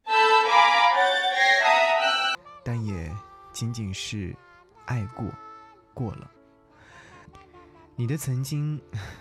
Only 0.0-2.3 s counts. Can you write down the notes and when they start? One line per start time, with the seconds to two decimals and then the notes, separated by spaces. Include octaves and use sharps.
0.10 A4 A5 B5 E6 G6
0.48 F5 G#5 A#5 B5 D6
0.94 C#5 F#5 G6 A6
1.34 C#5 G5 G#6 A#6 C7
1.62 E5 F#5 A5 A#5 D#6
1.99 G5 E6 F#6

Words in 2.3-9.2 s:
但也仅仅是爱过，过了。你的曾经